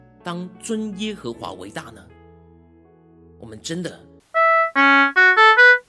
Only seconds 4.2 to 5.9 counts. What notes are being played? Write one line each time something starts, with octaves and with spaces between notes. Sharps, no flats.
E5
C#4
F#4
A4
B4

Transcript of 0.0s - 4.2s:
当尊耶和华为大呢？我们真的